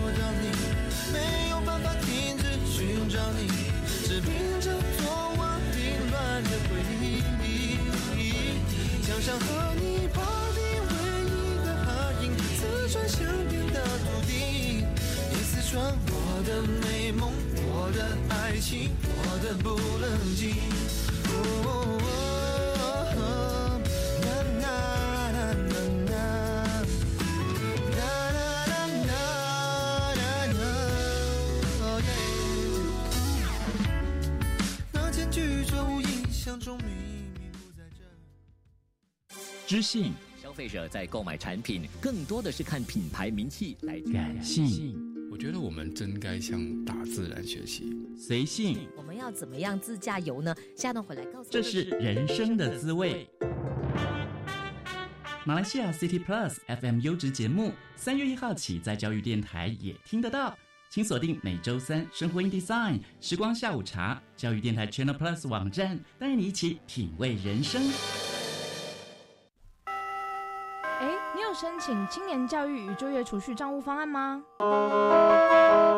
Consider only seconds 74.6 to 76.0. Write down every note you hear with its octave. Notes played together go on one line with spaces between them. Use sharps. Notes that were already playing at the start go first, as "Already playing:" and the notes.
Already playing: G#3
C#4
G#3
E4
C#5
E4
G#3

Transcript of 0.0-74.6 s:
到你，没有办法停止寻找你，只凭着过往凌乱的回忆，墙上和你拍的唯一的合影，刺穿相片的土地，一丝穿。我的不冷静。知性消费者在购买产品，更多的是看品牌名气来。感性我觉得我们真该向大自然学习，随性。我们要怎么样自驾游呢？下段回来告诉。这是人生的滋味。马来西亚 City Plus FM 优质节目，三月一号起在教育电台也听得到，请锁定每周三生活 in Design 时光下午茶，教育电台 Channel Plus 网站，带你一起品味人生。哎，你有申请青年教育与就业储蓄账户方案吗？